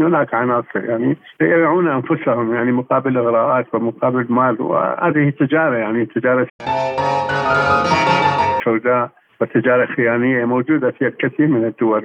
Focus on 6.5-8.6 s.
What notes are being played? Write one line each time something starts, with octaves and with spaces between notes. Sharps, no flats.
A#2
C3 A5
C#3 A#5
C#3 F#6
C3 D#6
C#3 F6
F6
D#6
F3
C3 D#3 A#5
C#3 F3 A5
C#3 A5
C3 A#5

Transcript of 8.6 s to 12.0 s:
سوداء. والتجارة الخيانيه موجودة في الكثير من الدول